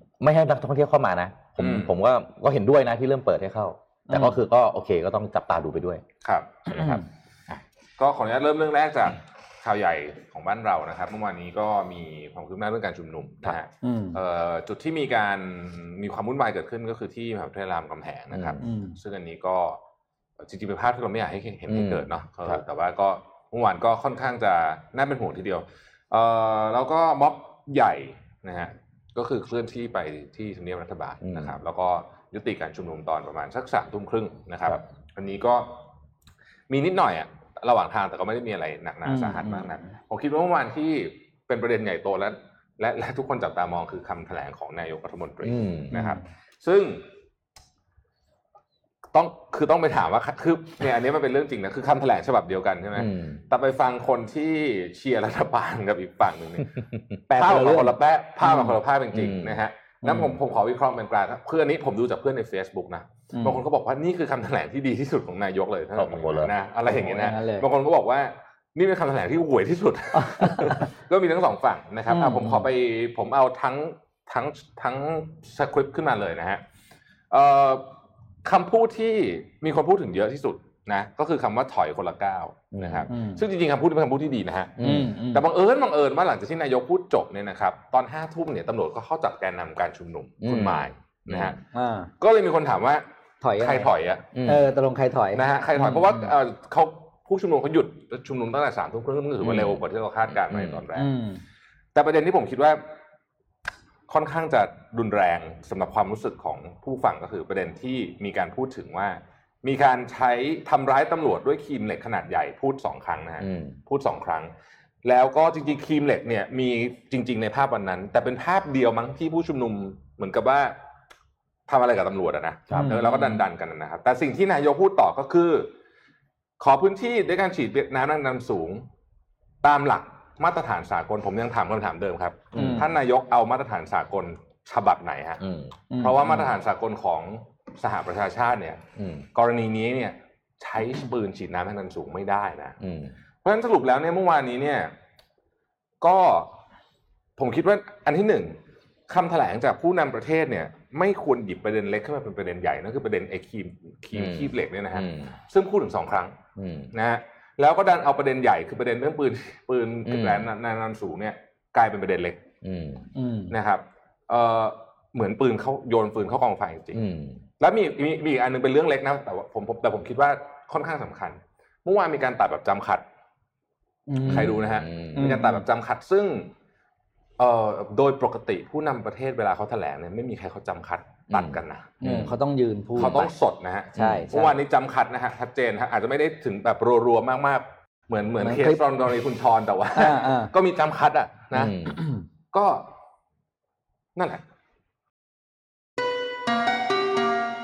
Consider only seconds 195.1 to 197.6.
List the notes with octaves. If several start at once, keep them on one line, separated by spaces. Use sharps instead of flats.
B4
A#3
F#5
G4
A#3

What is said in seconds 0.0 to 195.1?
ไม่ให้นักท่องเที่ยวเข้ามานะผมอืมผมก็ก็เห็นด้วยนะที่เริ่มเปิดให้เข้าแต่อืมก็คือก็โอเคก็ต้องจับตาดูไปด้วยครับนะครับก็ขออนุญาตเริ่มเรื่องแรกจากข่าวใหญ่ของบ้านเรานะครับเมื่อวานนี้ก็มีความคืบหน้าเรื่องการชุมนุมนะฮะอืมเอ่อจุดที่มีการมีความวุ่นวายเกิดขึ้นก็คือที่มหาวิทยาลัยรามคำแหงนะครับอืมซึ่งอันนี้ก็จริงๆเป็นภาพที่เราไม่อยากให้เห็นให้อืมเกิดเนาะเออครับแต่ว่าก็เมื่อวานก็ค่อนข้างจะน่าเป็นห่วงทีเดียวเอ่อแล้วก็ม็อบใหญ่นะฮะก็คือเคลื่อนที่ไปที่ทำเนียบรัฐบาลนะครับ แล้วก็ยุติการชุมนุมตอนประมาณสักสามทุ่มครึ่งนะครับอันนี้ก็มีนิดหน่อยอะระหว่างทางแต่ก็ไม่ได้มีอะไรหนักหนาอืมสาหัสมากนะอืมผมคิดว่าเมื่อวานที่เป็นประเด็นใหญ่โตและและและทุกคนจับตามองคือคำแถลงของนายกรัฐมนตรีอืมนะครับซึ่งต้องคือต้องไปถามว่าคือเนี่ยอันนี้มันเป็นเรื่องจริงนะคือคำแถลงฉบับเดียวกันใช่ไหมอืมแต่ไปฟังคนที่เชียร์รัฐบาลกับอีกฝั่งหนึ่งเนี่ยแปลภาพคนอละอกเรื่มาองคนละแป๊ะภาพออกมาคนละภาพจริงอืมๆนะฮะ นั้นผมผมขอวิเคราะห์เป็นกลางนะเพื่อนนี้ผมดูจากเพื่อนใน Facebook นะ อืมบางคนก็บอกว่านี่คือคำแถลงที่ดีที่สุดของนายกเลยถ้าโอ้โหเลยนะอะไรอย่างเงี้ยนะโอ้โหอย่างนั้นเลยบางคนก็บอกว่านี่เป็นคำแถลงที่ห่วยที่สุดก็มีทั้งสองฝั่งนะครับอืมอะผมขอไปผมเอาทั้งทั้งทั้งสคริปต์ขึ้นมาเลยนะฮะเอ่อคำพูดที่มีคนพูดถึงเยอะที่สุดนะก็คือคำว่าถอยคนละก้าวนะครับอืมซึ่งจริงๆคำพูดนี้เป็นคำพูดที่ดีนะฮะอืมอืมแต่บังเอิญบังเอิญว่าหลังจากที่นายกพูดจบเนี่ยนะครับตอนห้าทุ่มเนี่ยตำรวจก็เข้าจับแกนนำการชุมนุมอืมคุณหมายนะฮะอ่าก็เลยมีคนถามว่าถอยยังไงใครถอยอะเออตกลงใครถอยนะฮะใครถอยอืมเพราะว่าเอ่อเขาผู้ชุมนุมเขาหยุดชุมนุมตั้งแต่สามทุ่มครึ่งก็ถือว่าเร็วกว่าที่เราคาดการณ์ไว้ในตอนแรกอืมแต่ประเด็นที่ผมคิดว่าค่อนข้างจะรุนแรงสำหรับความรู้สึกของผู้ฟังก็คือประเด็นที่มีการพูดถึงว่ามีการใช้ทำร้ายตำรวจด้วยครีมเหล็กขนาดใหญ่พูดสองครั้งนะฮะอืมพูดสองครั้งแล้วก็จริงๆครีมเหล็กเนี่ยมีจริง ๆ ในภาพวันนั้น แต่เป็นภาพเดียวมั้งที่ผู้ชุมนุมเหมือนกับว่าทำอะไรกับตำรวจอะนะครับเออแล้วก็ดันดันๆกันนะครับ แต่สิ่งที่นายกพูดต่อก็คือขอพื้นที่ด้วยการฉีดน้ำแรงดันสูงตามหลักมาตรฐานสากลผมยังถามคำถามเดิมครับอืมท่านนายกเอามาตรฐานสากลฉบับไหนฮะอืมเพราะว่ามาตรฐานสากลของสหประชาชาติเนี่ยอืมกรณีนี้เนี่ยใช้ปืนฉีดน้ำแรงดันสูงไม่ได้นะอืมเพราะฉะนั้นสรุปแล้วเนี่ยเมื่อวานนี้เนี่ยก็ผมคิดว่าอันที่หนึ่งคำแถลงจากผู้นำประเทศเนี่ยไม่ควรหยิบประเด็นเล็กขึ้นมาเป็นประเด็นใหญ่นั่นคือประเด็นไอ้ครีมครีมอืมคีบเหล็กเนี่ยนะฮะอืมซึ่งพูดถึงสองครั้งอืมนะฮะแล้วก็ดันเอาประเด็นใหญ่คือประเด็นเรื่องปืนปืนอืมแรงนานานสูงเนี่ยกลายเป็นประเด็นเล็กอืมอืมนะครับเอ่อเหมือนปืนเขาโยนปืนเข้ากองไฟจริงอืมๆแล้วมีมีมีอีกอันหนึงเป็นเรื่องเล็กนะแต่ว่าผมผมแต่ผมคิดว่าค่อนข้างสำคัญเมื่อวานมีการตัดแบบจำขัดอืมใครดูนะฮะอืมมีการตัดแบบจำขัดซึ่งเอ่อโดยปกติผู้นำประเทศเวลาเขาแถลงเนี่ยไม่มีใครเขาจำขัดตัดกันนะอืมเขาต้องยืนพูดเขาต้องสดนะฮะใช่ใช่เมื่อวานนี้จำขัดนะฮะชัดเจนฮะอาจจะไม่ได้ถึงแบบรัวๆมากๆ เหมือนเหมือนเหมือนเคคลิสปตอนกรณีคุณชรแต่ว่าอ่าอ่าก็มีจำคัดอะนะอืมก็นั่นแหละ